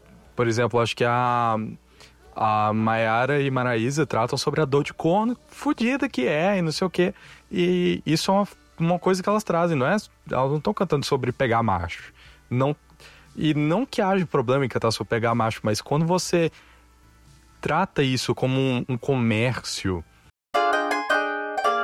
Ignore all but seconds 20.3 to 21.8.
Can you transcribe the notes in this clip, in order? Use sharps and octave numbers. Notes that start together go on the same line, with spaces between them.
D4 F4 G#4 D5 F5
D#5 G5
G#5 C6
D4 F4 G#4 D#5 G5
G5
A#3 F4 G#4 D5 F5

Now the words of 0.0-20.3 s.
por exemplo, acho que a a Maiara e Maraísa tratam sobre a dor de corno fodida que é e não sei o que. E isso é uma, uma coisa que elas trazem, não é? Elas não estão cantando sobre pegar macho. Não, e não que haja problema em cantar sobre pegar macho, mas quando você trata isso como um, um comércio